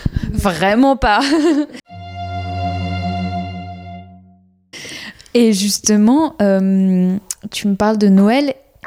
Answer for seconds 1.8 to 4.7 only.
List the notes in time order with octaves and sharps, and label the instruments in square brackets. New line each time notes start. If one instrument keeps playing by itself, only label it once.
[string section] F#2 F5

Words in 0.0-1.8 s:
Vraiment pas.